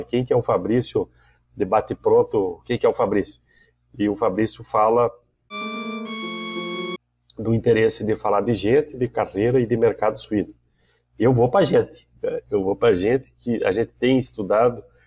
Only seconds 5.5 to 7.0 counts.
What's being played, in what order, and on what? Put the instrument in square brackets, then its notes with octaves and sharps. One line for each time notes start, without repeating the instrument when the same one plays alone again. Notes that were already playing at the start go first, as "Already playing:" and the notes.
Already playing: [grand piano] G#3 [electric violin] D6
[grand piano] A3
A#3
A3
[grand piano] A3 [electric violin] C#6
[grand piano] F3
F3
F#3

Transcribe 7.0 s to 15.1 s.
do interesse de falar de gente, de carreira e de mercado suíno. Eu vou para gente, né? eu vou para gente que a gente tem estudado